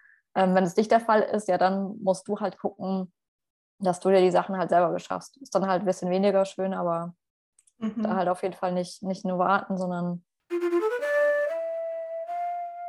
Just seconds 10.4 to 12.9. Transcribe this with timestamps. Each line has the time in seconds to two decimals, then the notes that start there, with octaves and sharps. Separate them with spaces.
10.51 F4
10.61 F4
10.71 F4
10.81 A4
10.90 B4
11.00 D5
11.48 E5
12.27 F5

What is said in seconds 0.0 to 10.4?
ähm, wenn es nicht der Fall ist, ja, dann musst du halt gucken, dass du dir die Sachen halt selber beschaffst. Ist dann halt ein bisschen weniger schön, aber mhm. da halt auf jeden Fall nicht, nicht nur warten, sondern